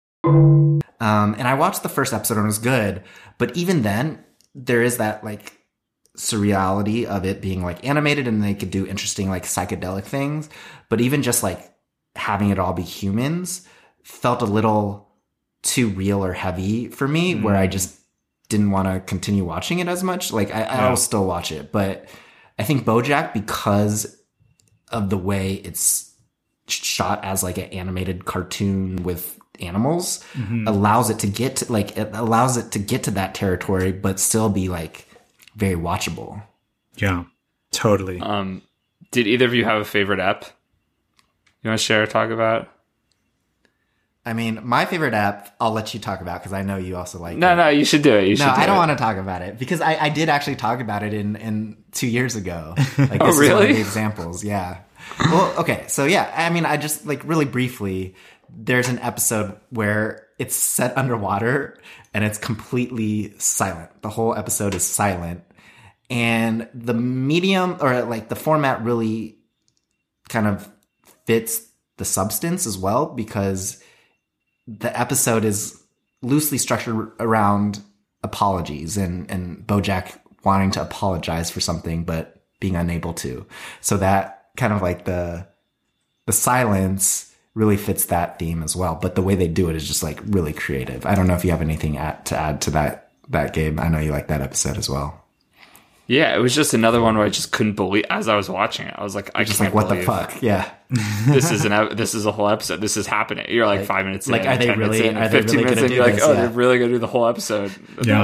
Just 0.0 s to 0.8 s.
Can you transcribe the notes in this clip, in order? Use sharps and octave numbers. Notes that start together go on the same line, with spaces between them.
D3 E4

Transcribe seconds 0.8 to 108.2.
Um, and I watched the first episode and it was good, but even then, there is that like surreality of it being like animated and they could do interesting like psychedelic things. But even just like having it all be humans felt a little too real or heavy for me, where I just didn't want to continue watching it as much. Like I, I'll still watch it, but I think BoJack because of the way it's shot as like an animated cartoon with animals allows it to get to like it allows it to get to that territory but still be like very watchable Yeah. Totally. Um, did either of you have a favorite app you want to share or talk about? I mean my favorite app i'll let you talk about because i know you also like No, it. no, you should do it. You should no do i don't want to talk about it because I, I did actually talk about it in in two years ago like Oh, this is one of really? the examples yeah well okay so yeah i mean i just like really briefly there's an episode where it's set underwater and it's completely silent the whole episode is silent and the medium or like the format really kind of fits the substance as well because the episode is loosely structured around apologies and and Bojack wanting to apologize for something but being unable to. So that kind of like the the silence really fits that theme as well. But the way they do it is just like really creative. I don't know if you have anything at, to add to that that Gabe. I know you like that episode as well. Yeah, it was just another one where I just couldn't believe as I was watching it. I was like, I Just can't like what believe the fuck? Yeah. this is an this is a whole episode. This is happening. You're like, Like- five minutes like, in, are they 10 minutes really- in, are they 15 really minutes gonna in, do you're like, this? oh, Yeah. they're really gonna do the whole episode with Yeah.